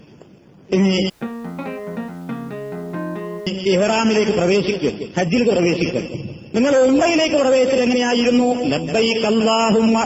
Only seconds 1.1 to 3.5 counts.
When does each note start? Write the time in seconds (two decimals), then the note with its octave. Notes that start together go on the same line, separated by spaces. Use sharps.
1.22 A#3
1.44 F2
1.59 C#4
1.65 G#3 C4
1.87 F2
1.97 A#3
2.08 F2
2.29 C#3 A#3
2.51 G#3
2.72 F2
2.93 F3 D#4
3.15 G#3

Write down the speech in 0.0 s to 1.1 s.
ഇനി